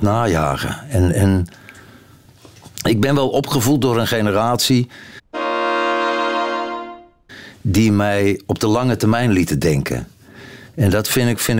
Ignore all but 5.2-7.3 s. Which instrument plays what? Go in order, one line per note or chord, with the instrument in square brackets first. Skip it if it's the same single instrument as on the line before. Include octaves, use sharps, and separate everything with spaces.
[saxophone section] A#3 C#4 D#4 F4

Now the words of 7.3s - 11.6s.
die mij op de lange termijn lieten denken. En dat vind ik, vind